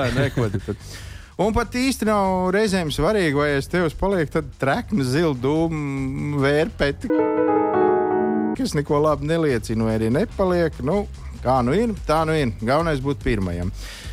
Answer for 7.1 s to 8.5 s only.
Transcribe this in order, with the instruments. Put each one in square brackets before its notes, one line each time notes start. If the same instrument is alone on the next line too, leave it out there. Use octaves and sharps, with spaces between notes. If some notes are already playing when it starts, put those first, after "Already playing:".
Already playing: [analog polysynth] D#4 [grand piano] B4
[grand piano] A4
[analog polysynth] D#4 [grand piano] B4
[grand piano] G#4
A4
[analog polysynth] A3 [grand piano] F#4
[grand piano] G#4
F#4
[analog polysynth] D#4 [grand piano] F#4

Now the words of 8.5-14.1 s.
kas neko labi neliecina, vai arī nepaliek. Nu, kā nu ir, tā nu ir. Galvenais būt pirmajam.